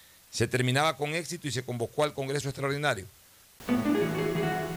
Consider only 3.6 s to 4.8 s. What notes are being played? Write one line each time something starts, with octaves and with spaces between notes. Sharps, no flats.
A2 B3
A2 D4
G#4
E3 F#4
F#4
E3 G#4
E3 G#4
F#4
E3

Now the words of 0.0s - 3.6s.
Se terminaba con éxito y se convocó al Congreso Extraordinario.